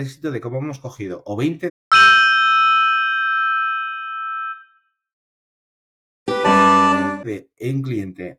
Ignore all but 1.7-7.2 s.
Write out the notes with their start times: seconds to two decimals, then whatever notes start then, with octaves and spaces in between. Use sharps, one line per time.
1.92 E6 G6 D#7 F#7
6.28 G4 B4
6.45 F#2 G3 C#4 D5 A5
6.90 D4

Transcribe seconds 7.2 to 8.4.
de un cliente